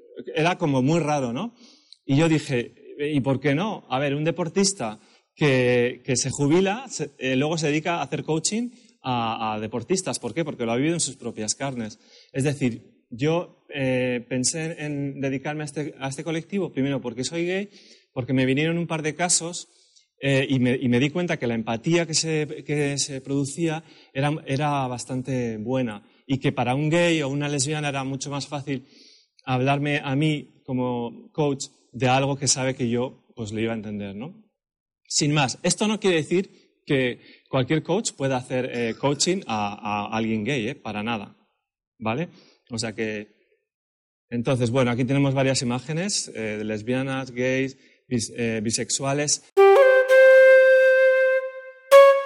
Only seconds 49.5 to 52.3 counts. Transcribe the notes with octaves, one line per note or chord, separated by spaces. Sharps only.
G4
C#5
C5
C5
C#5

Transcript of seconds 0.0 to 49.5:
era como muy raro, ¿no? Y yo dije, ¿y por qué no? A ver, un deportista que, que se jubila, se, eh, luego se dedica a hacer coaching a, deportistas. ¿Por qué? Porque lo ha vivido en sus propias carnes. Es decir, yo eh, pensé en dedicarme a este, a este, colectivo, primero porque soy gay, porque me vinieron un par de casos eh, y, me, y, me, di cuenta que la empatía que se, que se producía era, era, bastante buena y que para un gay o una lesbiana era mucho más fácil hablarme a mí como coach de algo que sabe que yo pues le iba a entender, ¿no? Sin más, esto no quiere decir que cualquier coach pueda hacer eh, coaching a, alguien gay, ¿eh? para nada, ¿vale? O sea que, entonces, bueno, aquí tenemos varias imágenes eh, de lesbianas, gays, eh, bisexuales.